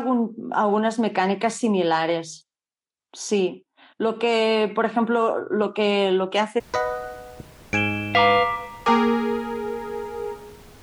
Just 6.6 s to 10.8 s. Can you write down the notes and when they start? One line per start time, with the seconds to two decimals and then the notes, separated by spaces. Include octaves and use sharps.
6.74 B4 D#5 F#5
7.73 G#2 G#5 D7 E7 G7
8.15 B4 F5 A#5 D6 B6
8.86 A#3 G#4 A#4 A#5 D6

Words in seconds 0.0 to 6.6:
algún- algunas mecánicas similares. Sí. Lo que, por ejemplo, lo que, lo que hace